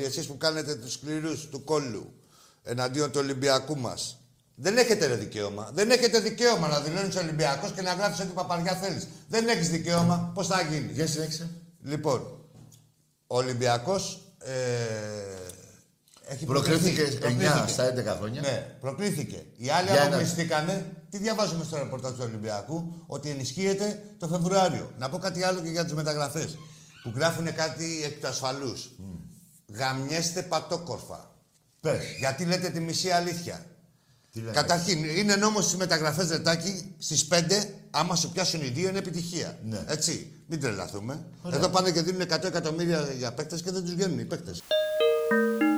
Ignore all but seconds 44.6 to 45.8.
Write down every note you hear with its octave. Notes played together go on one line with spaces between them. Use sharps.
D#5
A#4
A3
D#4